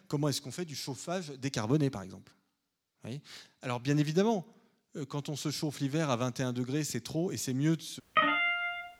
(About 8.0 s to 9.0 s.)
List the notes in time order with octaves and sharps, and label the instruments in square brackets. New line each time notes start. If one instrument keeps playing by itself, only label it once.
[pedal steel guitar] D#5
D4
F5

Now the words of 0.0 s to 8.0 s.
Comment est-ce qu'on fait du chauffage décarboné, par exemple? Alors, bien évidemment, quand on se chauffe l'hiver à 21 degrés, c'est trop, et c'est mieux de se